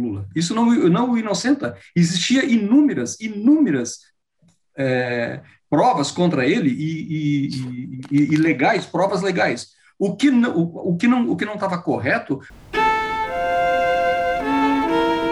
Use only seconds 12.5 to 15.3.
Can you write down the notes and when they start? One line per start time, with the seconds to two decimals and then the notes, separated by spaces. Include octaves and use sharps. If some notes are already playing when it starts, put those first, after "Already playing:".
12.74 A4
13.27 C5 F5
14.43 C#4 A4
14.86 E4 A#4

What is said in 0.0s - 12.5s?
Lula, isso não, não o inocenta. Existia inúmeras, inúmeras é, provas contra ele e, e, e, e, legais, provas legais. O que, não, o, o que não o que não estava correto